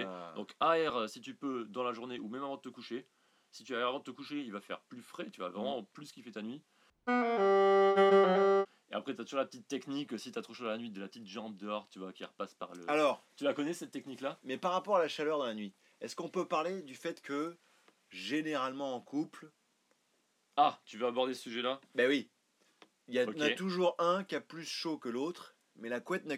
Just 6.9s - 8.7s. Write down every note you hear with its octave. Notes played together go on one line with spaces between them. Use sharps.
B3
A#3
G3
G3
G3
F#3
G3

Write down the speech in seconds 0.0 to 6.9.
Ah. Donc aère euh, si tu peux dans la journée ou même avant de te coucher. Si tu aères avant de te coucher, il va faire plus frais, tu vas vraiment plus kiffer ta nuit.